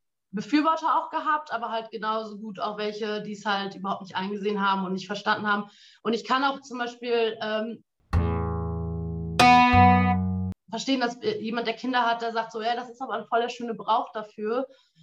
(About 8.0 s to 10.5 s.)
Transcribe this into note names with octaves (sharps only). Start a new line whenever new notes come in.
E2 A2
B3
F#2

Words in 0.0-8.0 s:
Befürworter auch gehabt, aber halt genauso gut auch welche, die es halt überhaupt nicht eingesehen haben und nicht verstanden haben. Und ich kann auch zum Beispiel ähm,